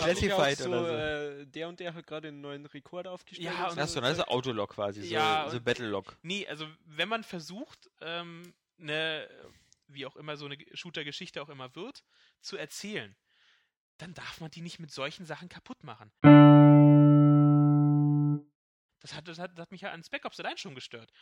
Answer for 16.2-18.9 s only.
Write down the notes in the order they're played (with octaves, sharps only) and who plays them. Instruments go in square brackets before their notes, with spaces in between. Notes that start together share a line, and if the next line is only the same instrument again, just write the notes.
[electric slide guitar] D3 D4